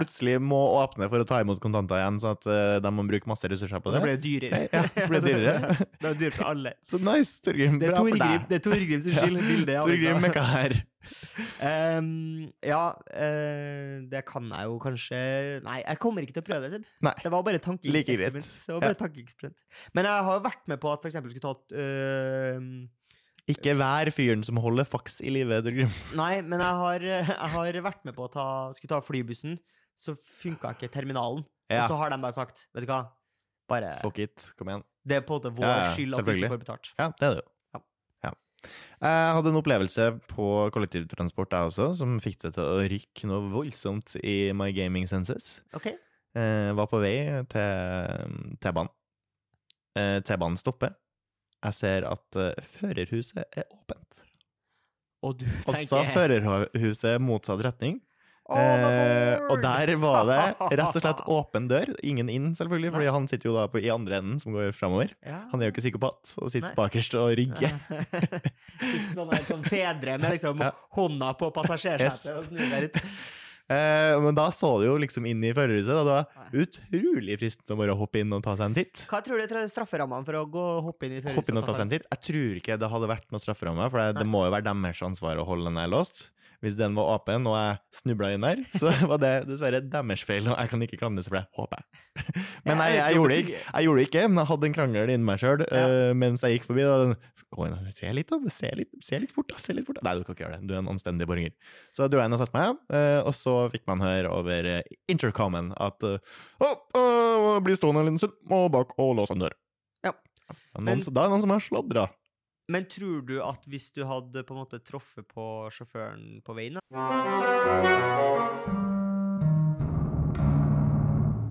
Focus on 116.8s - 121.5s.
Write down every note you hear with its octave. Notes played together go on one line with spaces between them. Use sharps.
C3
C4
G3
B3
F#2
F#4
B2
C#3
A#3
G3
D#3
D1 C#2 D#3
A1 D3 G#3 C#4